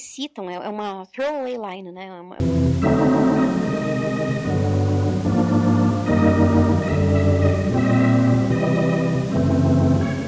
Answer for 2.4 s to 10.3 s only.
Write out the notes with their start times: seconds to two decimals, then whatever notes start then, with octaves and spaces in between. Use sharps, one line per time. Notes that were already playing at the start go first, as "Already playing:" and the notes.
Already playing: F2 C3 E3
2.82 D3 F#3 A3 C4 D#4 E5
3.36 D#5
3.63 C3 D#3 G#3 D#5
4.44 G2 D3 F#3 B3
5.25 G#2 F3 A#3 D4
6.06 F#2 D#3 G3 A#3 D#4 D#5
6.82 D#5
6.88 F#2 D3 G3 E5
7.15 E5
7.42 D#5
7.69 A#2 G3 C4
7.77 E5
7.84 D#5
7.93 E5
8.50 C3 E3 G3 D#5
9.32 F#2 C#3 E3 A3 C4
10.01 C#5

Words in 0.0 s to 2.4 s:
citam, é é uma throwaway line, né? É uma, é